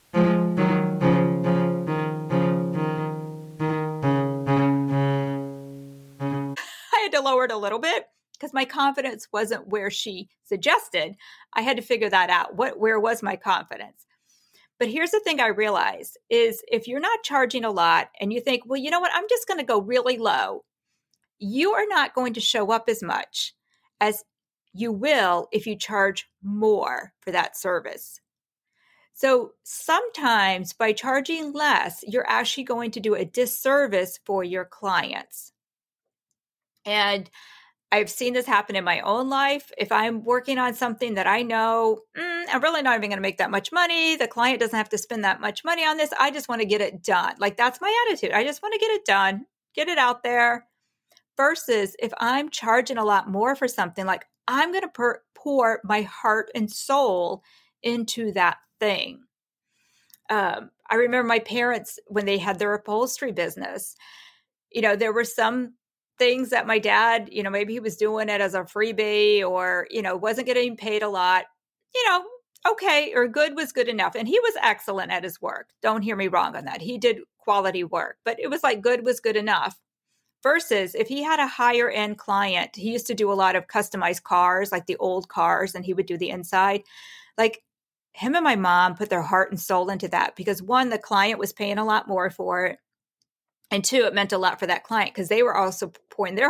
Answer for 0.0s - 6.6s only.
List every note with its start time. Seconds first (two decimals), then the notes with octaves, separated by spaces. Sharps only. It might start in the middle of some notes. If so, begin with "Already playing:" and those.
0.14 F3 G#3
0.57 D#3 F#3
1.01 C#3 F3
1.44 C#3 F3
1.87 D#3
2.30 C#3 F3
2.74 D#3
3.60 D#3
4.03 C#3
4.47 C#3
4.90 C#3
6.20 C#3